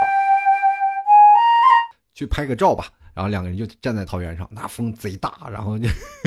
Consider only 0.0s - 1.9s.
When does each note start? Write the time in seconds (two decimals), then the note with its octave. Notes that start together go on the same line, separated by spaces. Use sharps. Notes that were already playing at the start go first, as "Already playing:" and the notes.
Already playing: G5
1.06 G#5
1.35 A#5
1.63 C6
1.70 A#5